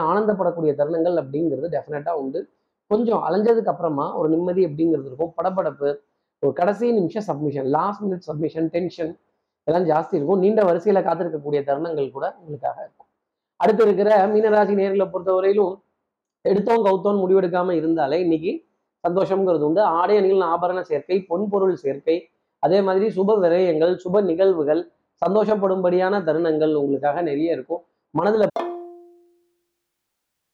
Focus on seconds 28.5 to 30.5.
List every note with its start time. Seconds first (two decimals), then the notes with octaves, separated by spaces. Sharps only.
28.56 F4 F5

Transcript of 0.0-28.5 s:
ஆனந்தப்படக்கூடிய தருணங்கள் அப்படிங்கிறது டெஃபினட்டாக உண்டு. கொஞ்சம் அலைஞ்சதுக்கு அப்புறமா ஒரு நிம்மதி அப்படிங்கிறது இருக்கும். படபடப்பு ஒரு கடைசி நிமிஷம் submission last minute submission tension எல்லாம் ஜாஸ்தி இருக்கும். நீண்ட வரிசையில காத்திருக்கக்கூடிய தருணங்கள் கூட உங்களுக்காக இருக்கும். அடுத்து இருக்கிற மீனராசி நேர்களை பொறுத்தவரையிலும் எடுத்தோம் கவுத்தோம் முடிவெடுக்காம இருந்தாலே இன்னைக்கு சந்தோஷம்ங்கிறது உண்டு. ஆடை அணிகள் ஆபரண சேர்க்கை பொன்பொருள் சேர்க்கை அதே மாதிரி சுப விரயங்கள் சுப நிகழ்வுகள் சந்தோஷப்படும்படியான தருணங்கள் உங்களுக்காக நிறைய இருக்கும். மனதுல